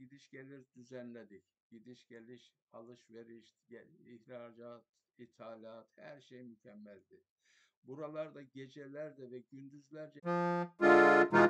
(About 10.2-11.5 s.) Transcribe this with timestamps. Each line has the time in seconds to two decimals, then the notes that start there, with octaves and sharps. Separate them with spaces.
10.25 F3
10.81 D3 G#3 F4
11.33 B2 E3 G#3 D#4 F4